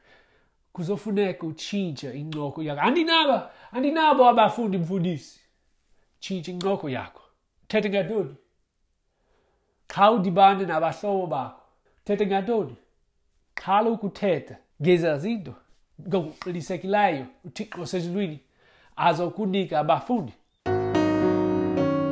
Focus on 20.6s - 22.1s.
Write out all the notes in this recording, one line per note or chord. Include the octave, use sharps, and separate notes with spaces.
G#1 F#4
F#3 D#4
F#3
F#2
D#3 C#4